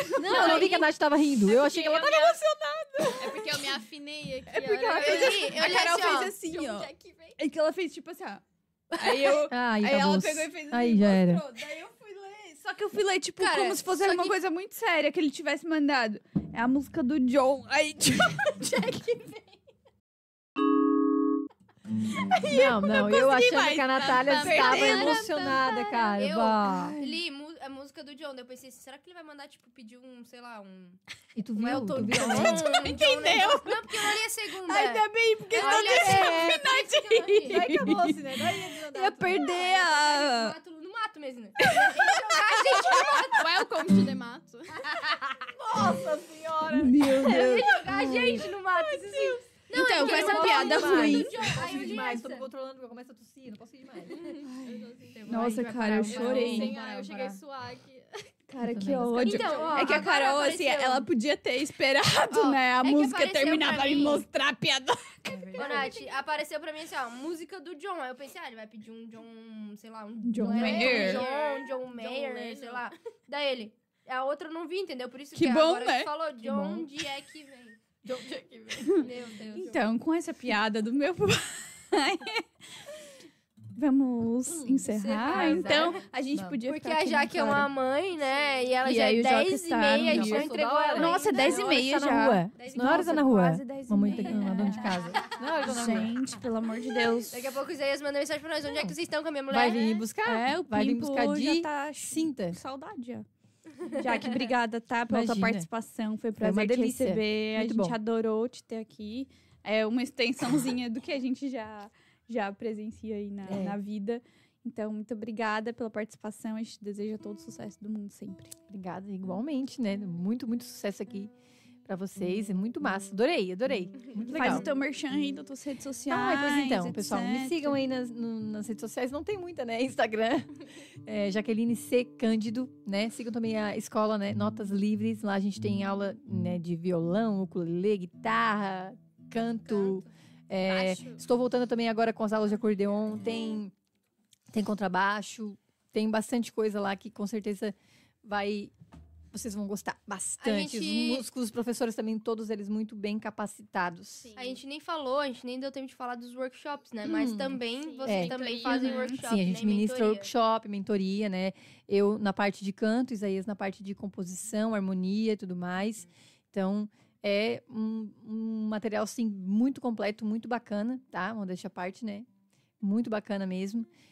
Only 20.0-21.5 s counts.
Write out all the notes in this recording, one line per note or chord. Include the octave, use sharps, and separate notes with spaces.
C#4 D#4 G#4 C#6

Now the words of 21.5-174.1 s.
Não, não, eu consegui achando mais. que a Natália Tá, tá, estava tá, emocionada, cara. Eu Bah. li a música do John, daí eu pensei, será que ele vai mandar, tipo, pedir um, sei lá, um... E tu Um viu? Elton? John, um entendeu? John, não, porque eu não li a segunda. Ainda bem, porque Eu senão li a segunda. de Daí acabou-se, né? Daí ia ia perder No a. mato, no mato mesmo, né? Welcome to the mato. Nossa senhora! Meu Deus. ia jogar a gente no mato. isso sim. Não, Então, é com essa piada ruim. Aí eu demais, tô me controlando porque eu começo a tossir, não posso ir demais. Nossa, cara, eu chorei. eu cheguei a suar aqui. Cara, que ódio. Então, ó, é que a Carol, assim, ela podia ter esperado, Ó, né? A é que música terminar pra pra me mostrar a piada. Ô, Nath, apareceu pra mim assim, ó, música do John. Aí eu pensei, ah, ele vai pedir um John, sei lá, um John Mayer. John, John Mayer, sei lá. Daí ele, a outra eu não vi, entendeu? Por isso Que que, bom, agora né? que falou, John bom. Jack vem. John Jack vem. Meu Deus. Então, com essa piada do meu pai. Vamos encerrar. encerrar. Então, a gente Vamos. podia Porque ficar a Jaque é uma mãe, né? E ela E já é o Joca 10 e meia, a gente não entregou Nossa, ela. Nossa, ainda. 10 e meia Está já. na rua. Na hora meia. tá na rua. Quase 10 e Mamãe tá na dona de casa. Tá rua. Gente, pelo amor de Deus. Daqui a pouco o Isaías manda mensagem pra nós. Onde é que vocês estão com a minha mulher? Vai vir buscar? É, o Vai vir buscar já de tá cinta. saudade já. Jaque, obrigada, tá? Pela tua Imagina. participação. Foi um Foi uma prazer te delícia. receber. Muito a gente bom. adorou te ter aqui. É uma extensãozinha do que a gente já, já presencia aí na, É. na vida. Então, muito obrigada pela participação. A gente deseja todo o sucesso do mundo sempre. Obrigada, igualmente, né? Muito, muito sucesso aqui pra vocês. É muito massa. Adorei, adorei. Muito legal. Faz o teu merchan aí das tuas redes sociais. Ah, pois então, pessoal, me sigam aí nas, no- nas redes sociais. Não tem muita, né? Instagram, é, Jaqueline C. Cândido, né? Sigam também a escola, né? Notas Livres. Lá a gente tem aula né, de violão, ukulele, guitarra, canto, É, Baixo. estou voltando também agora com as aulas de acordeon. Tem, tem contrabaixo, tem bastante coisa lá que com certeza vai. Vocês vão gostar bastante. Gente- Os músicos, os professores também, todos eles muito bem capacitados. Sim. A gente nem falou, a gente nem deu tempo de falar dos workshops, né? Mas também Sim. vocês É. também Mentoria, fazem né? workshop, Sim, a gente né? ministra Mentoria. workshop, mentoria, né? Eu na parte de canto, Isaías na parte de composição, harmonia e tudo mais. Então, é um, um material, assim, muito completo, muito bacana, tá? Modéstia à parte, né? Muito bacana mesmo.